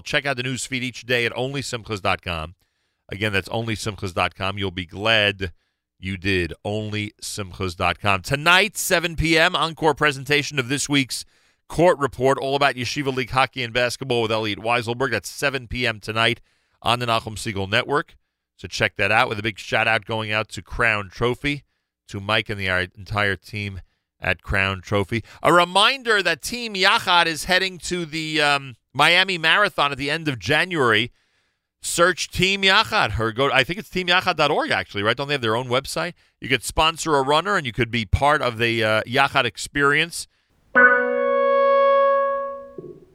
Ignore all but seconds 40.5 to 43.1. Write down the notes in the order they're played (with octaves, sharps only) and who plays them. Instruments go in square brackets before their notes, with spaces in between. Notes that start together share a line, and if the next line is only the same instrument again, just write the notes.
[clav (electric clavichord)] B3 [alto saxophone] C#5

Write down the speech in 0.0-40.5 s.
Check out the news feed each day at OnlySimchas.com. Again, that's OnlySimchas.com. You'll be glad you did. OnlySimchas.com. Tonight, 7 p.m., encore presentation of this week's Court Report, all about Yeshiva League hockey and basketball with Elliot Weiselberg. That's 7 p.m. tonight on the Nachum Segal Network. So check that out with a big shout out going out to Crown Trophy, to Mike and the entire team at Crown Trophy. A reminder that Team Yachad is heading to the um, Miami Marathon at the end of January. Search Team Yachad or go. I think it's teamyachad.org actually, right? Don't they have their own website? You could sponsor a runner and you could be part of the uh, Yachad experience